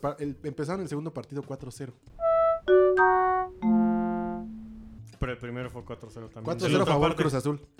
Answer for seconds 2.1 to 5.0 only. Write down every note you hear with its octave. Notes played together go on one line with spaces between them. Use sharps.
E5
F#4 D5
F#4 A#5 D#6 G6
F3 A3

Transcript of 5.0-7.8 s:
Pero el primero fue 4-0 también. 4-0 De la a favor parte. Cruz Azul.